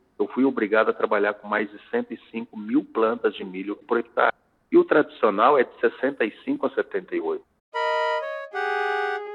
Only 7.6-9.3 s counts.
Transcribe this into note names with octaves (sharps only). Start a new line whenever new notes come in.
A#4 D#5 B5
C#5
G4 G#4 F#5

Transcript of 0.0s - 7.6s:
eu fui obrigado a trabalhar com mais de 105 mil plantas de milho por hectare. E o tradicional é de 65 a 78.